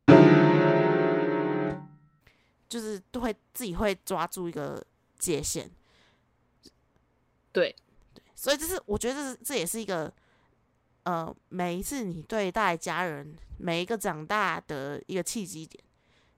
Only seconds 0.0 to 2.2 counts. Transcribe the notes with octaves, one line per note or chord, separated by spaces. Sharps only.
D3 D#3 F3 F#3 G#3 E4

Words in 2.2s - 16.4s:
就是都会自己会抓住一个界限。对对，所以这是我觉得这是这也是一个呃，每一次你对待家人每一个长大的一个契机点，